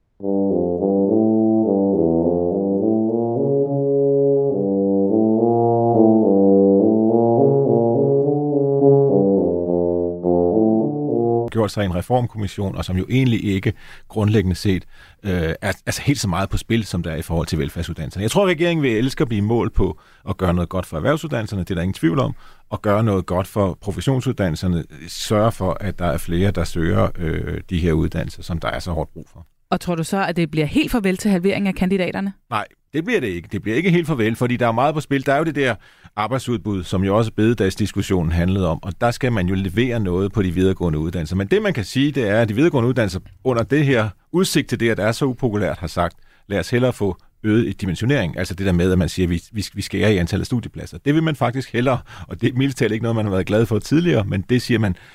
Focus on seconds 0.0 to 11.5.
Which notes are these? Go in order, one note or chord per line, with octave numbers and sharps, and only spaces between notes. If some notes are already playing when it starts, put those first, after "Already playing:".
G2
F2
G2
A2
G2
E2
F2
G2
A2
A#2
C#3
C#3
G2
A2
A#2
A2
G2
A2
A#2
C#3
A#2
C#3
D3
C#3
C#3
G2
F2
F2
F2
A2
D3
A#2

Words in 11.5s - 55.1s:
gjort sig i en reformkommission, og som jo egentlig ikke grundlæggende set øh, er altså helt så meget på spil, som der er i forhold til velfærdsuddannelserne. Jeg tror, at regeringen vil elske at blive mål på at gøre noget godt for erhvervsuddannelserne, det er der ingen tvivl om, og gøre noget godt for professionsuddannelserne, sørge for, at der er flere, der søger øh, de her uddannelser, som der er så hårdt brug for. Og tror du så, at det bliver helt farvel til halvering af kandidaterne? Nej, det bliver det ikke. Det bliver ikke helt farvel, fordi der er meget på spil. Der er jo det der arbejdsudbud, som jo også bededagsdiskussionen handlede om, og der skal man jo levere noget på de videregående uddannelser. Men det, man kan sige, det er, at de videregående uddannelser under det her udsigt til det, at det er så upopulært, har sagt, lad os hellere få øget dimensionering, altså det der med, at man siger, at vi, vi, vi skærer i antallet af studiepladser. Det vil man faktisk hellere, og det er mildt ikke noget, man har været glad for tidligere, men det siger man